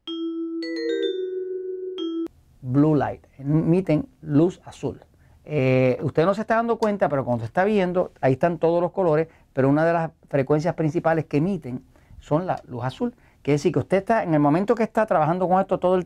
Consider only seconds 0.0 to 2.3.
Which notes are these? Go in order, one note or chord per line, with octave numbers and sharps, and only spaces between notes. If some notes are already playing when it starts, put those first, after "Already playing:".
E4
B4
A#4
G4
F#4
E4